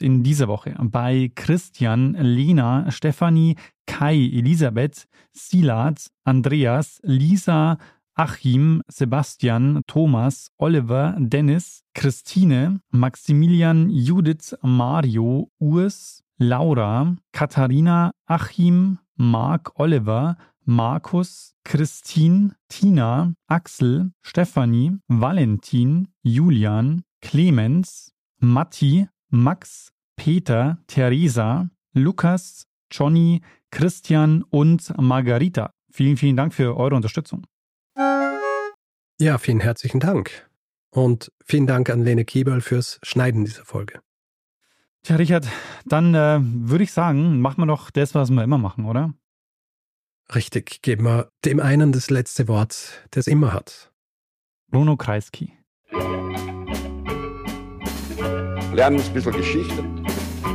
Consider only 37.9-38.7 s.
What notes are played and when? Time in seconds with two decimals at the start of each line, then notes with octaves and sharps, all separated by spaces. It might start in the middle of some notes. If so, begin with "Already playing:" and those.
37.98 C#4 G5
38.21 F5
38.32 G#4
38.42 C#5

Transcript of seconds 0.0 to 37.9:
in dieser Woche bei Christian, Lena, Stefanie, Kai, Elisabeth, Silat, Andreas, Lisa, Achim, Sebastian, Thomas, Oliver, Dennis, Christine, Maximilian, Judith, Mario, Urs, Laura, Katharina, Achim, Mark, Oliver, Markus, Christine, Tina, Axel, Stefanie, Valentin, Julian, Clemens, Matti, Max, Peter, Theresa, Lukas, Johnny, Christian und Margarita. Vielen, vielen Dank für eure Unterstützung.